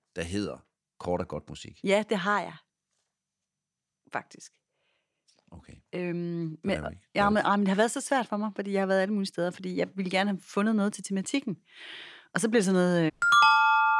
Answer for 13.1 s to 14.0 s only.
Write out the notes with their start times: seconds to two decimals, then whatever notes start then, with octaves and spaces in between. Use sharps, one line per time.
13.22 F6
13.32 D6
13.42 A5